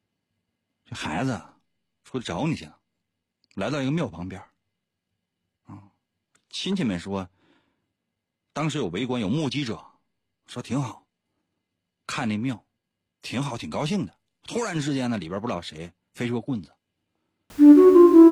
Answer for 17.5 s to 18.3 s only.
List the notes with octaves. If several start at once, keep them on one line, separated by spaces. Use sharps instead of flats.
D4
F#4
F4
E4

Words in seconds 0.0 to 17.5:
这孩子出去找你去了，来到一个庙旁边啊，亲戚们说，当时有围观有目击者，说挺好，看那庙，挺好，挺高兴的。突然之间呢，里边不知道谁飞出个棍子。”